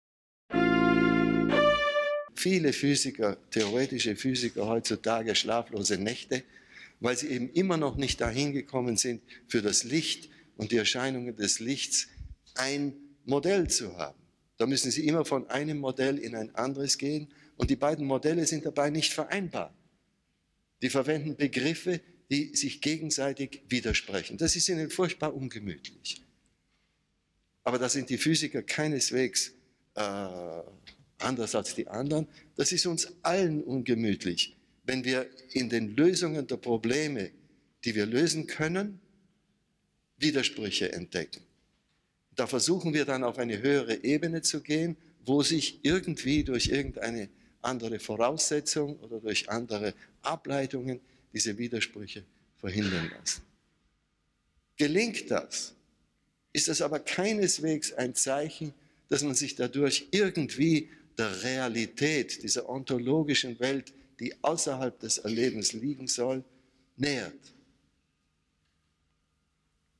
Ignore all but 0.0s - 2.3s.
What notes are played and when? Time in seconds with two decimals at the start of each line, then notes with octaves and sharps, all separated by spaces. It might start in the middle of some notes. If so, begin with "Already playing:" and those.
0.53 A1 F4 F5
1.51 D5